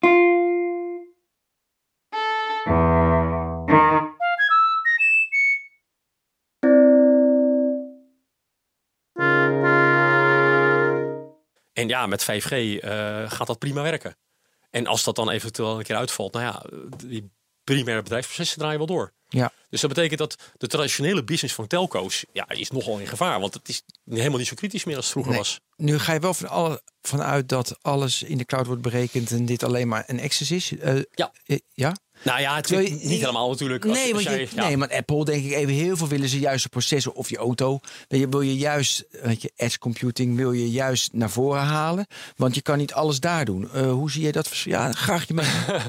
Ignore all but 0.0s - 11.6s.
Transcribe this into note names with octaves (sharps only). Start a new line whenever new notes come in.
F4
A4
E2
D#3
F5
G#6
E6
A#6
E7
C#7
C4 E4 D5
C#3 D#4 F4 A#4
F4